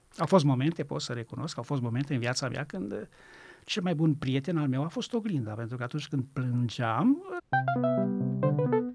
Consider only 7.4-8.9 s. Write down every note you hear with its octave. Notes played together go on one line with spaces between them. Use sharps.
C3 G5
F5
B3
E5
G3
C3
D3 C5
B4
B3
A4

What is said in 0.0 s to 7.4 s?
Au fost momente, pot să recunosc, au fost momente în viața mea când cel mai bun prieten al meu a fost oglinda, pentru că atunci când plângeam,